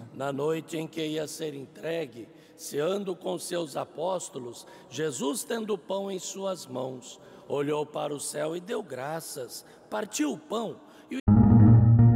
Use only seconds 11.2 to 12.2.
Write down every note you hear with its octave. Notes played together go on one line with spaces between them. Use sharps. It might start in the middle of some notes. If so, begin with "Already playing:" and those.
G#2
A#2
G#2
A#2
G#2
A#2
A#2